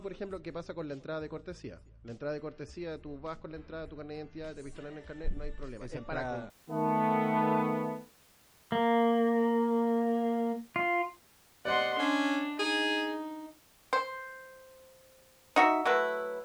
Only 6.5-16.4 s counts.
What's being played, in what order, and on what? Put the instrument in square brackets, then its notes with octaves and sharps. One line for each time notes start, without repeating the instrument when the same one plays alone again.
[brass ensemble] D#3 A3 B3
[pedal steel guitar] A#3
F4
[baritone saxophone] C3 [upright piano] D5 D#5 [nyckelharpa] F#5 C6
[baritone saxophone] C#4 [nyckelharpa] D4
[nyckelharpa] D#4 [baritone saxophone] G#4
[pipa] C5
D#4 F#4 E5
F#3 A3 E4 B4